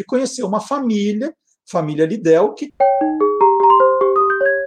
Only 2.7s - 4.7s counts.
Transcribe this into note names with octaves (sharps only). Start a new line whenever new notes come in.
C#5 G5
D#4
G#4
G4 A#5
G4 A#5
C6
C5
G4 C#6
G4 D#6
G6
C#5 G#6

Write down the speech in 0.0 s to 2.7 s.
e conheceu uma família, família Liddell, que